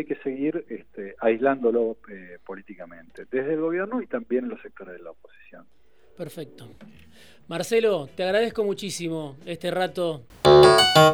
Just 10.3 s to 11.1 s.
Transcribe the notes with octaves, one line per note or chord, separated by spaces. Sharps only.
D2
A2
F#5
D#3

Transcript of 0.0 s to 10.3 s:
hay que seguir este, aislándolo eh, políticamente, desde el gobierno y también en los sectores de la oposición. Perfecto. Marcelo, te agradezco muchísimo este rato